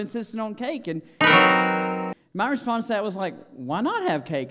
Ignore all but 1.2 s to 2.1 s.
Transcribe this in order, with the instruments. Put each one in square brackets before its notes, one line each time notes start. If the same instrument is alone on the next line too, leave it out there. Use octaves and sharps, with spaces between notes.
[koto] D#4
B4
A#4
C4
F#3